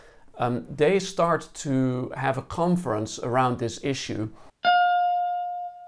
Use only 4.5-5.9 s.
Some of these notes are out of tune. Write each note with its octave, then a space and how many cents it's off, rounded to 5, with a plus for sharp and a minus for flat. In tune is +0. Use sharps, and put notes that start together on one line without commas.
F5 +30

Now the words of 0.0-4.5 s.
um, they start to have a conference around this issue